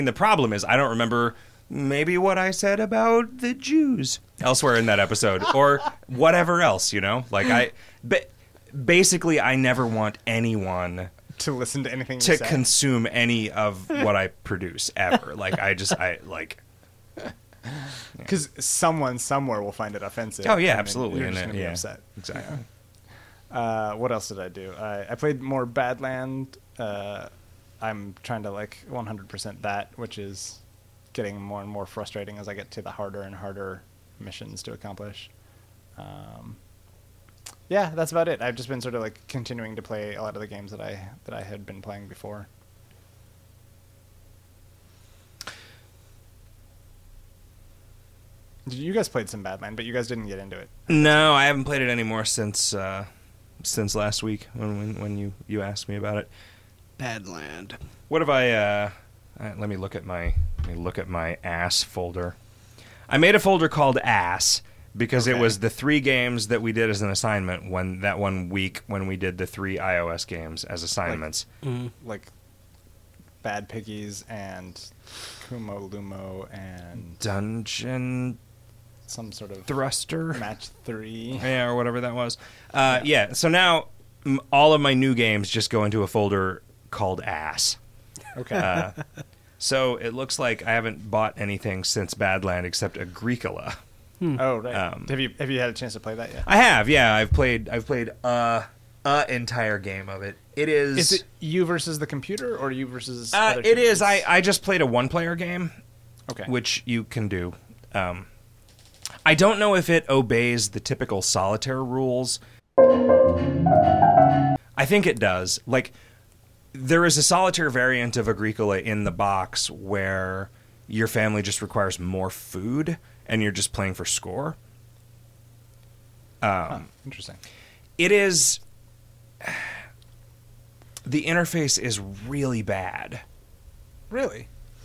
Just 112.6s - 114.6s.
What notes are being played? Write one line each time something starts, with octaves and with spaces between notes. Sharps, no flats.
B3 A#4 C5
B3 A#4 C5
B3 C5 D5
F2
C#3
E3
F#5
G#1 D#5 F5
G#1 E5 F#5
D#3 F5 G5
C#3 E5 F#5
C#3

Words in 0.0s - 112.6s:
the problem is I don't remember maybe what I said about the Jews elsewhere in that episode, or whatever else. You know, like I, but basically, I never want anyone To listen to anything to say. consume any of what I produce ever. Like I just I like. Because someone somewhere will find it offensive. Oh yeah, absolutely. You're just gonna be yeah, upset. exactly. Uh, what else did I do? I, I played more Badland. Uh, I'm trying to like 100% that, which is getting more and more frustrating as I get to the harder and harder missions to accomplish. Um, yeah, that's about it. I've just been sort of like continuing to play a lot of the games that I that I had been playing before. You guys played some Badland, but you guys didn't get into it. No, I haven't played it anymore since uh, since last week when, when when you you asked me about it. Badland. What have I uh, Uh, let me look at my let me look at my ass folder. I made a folder called ass because it was the three games that we did as an assignment when that one week when we did the three iOS games as assignments. like Bad Piggies and Kumo Lumo and Dungeon some sort of Thruster. match three. yeah, or whatever that was. Uh, yeah. So now m- all of my new games just go into a folder called ass. Okay. Uh, so it looks like I haven't bought anything since Badland except Agricola. oh right. um, have you have you had a chance to play that yet? I have, yeah. I've played. I've played uh, a entire game of it. It is. Is it you versus the computer or you versus? uh, other it is. I? I just played a one player game, okay. which you can do. Um, I don't know if it obeys the typical solitaire rules.